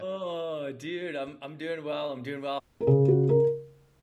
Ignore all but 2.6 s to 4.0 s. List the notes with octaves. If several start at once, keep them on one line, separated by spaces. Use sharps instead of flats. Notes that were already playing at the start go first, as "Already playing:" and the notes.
A#4
C#3 G#4
F#4
A#4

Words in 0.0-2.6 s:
Oh, dude, I'm I'm doing well. I'm doing well.